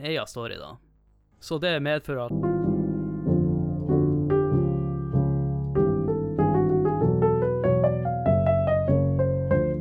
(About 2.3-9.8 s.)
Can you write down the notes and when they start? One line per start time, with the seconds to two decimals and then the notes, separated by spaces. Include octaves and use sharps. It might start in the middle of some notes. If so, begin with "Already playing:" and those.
Already playing: G#1 G#2 E3 G3
2.43 F4
2.64 G#1 G#2 E3 G3
3.26 G1 F2 D3 F3
3.89 G1 F2 D3 F3 F#4
4.30 G4
4.51 C#2 C#3 F3
5.13 C#2 C#3 F3
5.75 G#1 G2 E3 G4
6.08 A4
6.38 G#1 G2 E3 G#4
6.54 F#4
6.70 F#4
6.85 G#4
7.01 E2 B2 F#3 A4
7.22 A4
7.42 B4
7.64 E2 B2 F#3 C#5
7.84 D5
8.05 F5
8.26 F#1 F#2 C#3 E5
8.46 E5
8.67 D#5
8.88 F#1 F#2 C#3 C#5
9.19 C5
9.51 D2 D3 F3 C5